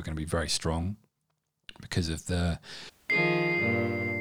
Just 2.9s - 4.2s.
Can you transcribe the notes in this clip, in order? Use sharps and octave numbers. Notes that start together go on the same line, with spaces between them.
D#3 F3 G#4 C7
G2 A#2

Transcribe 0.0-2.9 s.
going to be very strong because of the